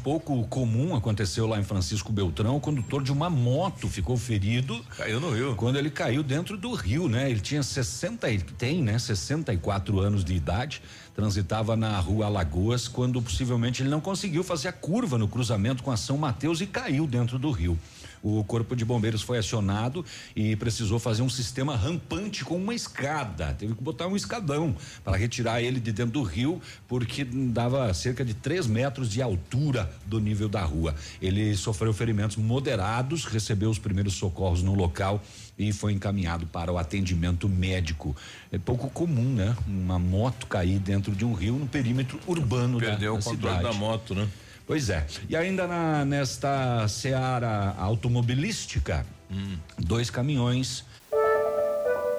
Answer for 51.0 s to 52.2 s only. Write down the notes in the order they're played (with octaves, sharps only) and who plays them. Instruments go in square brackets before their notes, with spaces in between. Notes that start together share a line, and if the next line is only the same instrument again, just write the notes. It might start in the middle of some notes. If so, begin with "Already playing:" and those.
[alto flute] A4 [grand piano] D5
[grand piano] E5
D5
E5
D5
[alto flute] B4 [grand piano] D5
[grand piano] B4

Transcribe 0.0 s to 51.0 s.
pouco comum aconteceu lá em Francisco Beltrão. O condutor de uma moto ficou ferido. Caiu no rio. Quando ele caiu dentro do rio, né? Ele tinha 60, e- tem, né? 64 anos de idade. Transitava na rua Alagoas quando possivelmente ele não conseguiu fazer a curva no cruzamento com a São Mateus e caiu dentro do rio. O corpo de bombeiros foi acionado e precisou fazer um sistema rampante com uma escada. Teve que botar um escadão para retirar ele de dentro do rio, porque dava cerca de 3 metros de altura do nível da rua. Ele sofreu ferimentos moderados, recebeu os primeiros socorros no local e foi encaminhado para o atendimento médico. É pouco comum, né? Uma moto cair dentro de um rio no perímetro urbano Perdeu da, o da controle cidade. da moto, né? Pois é. E ainda na, nesta seara automobilística, dois caminhões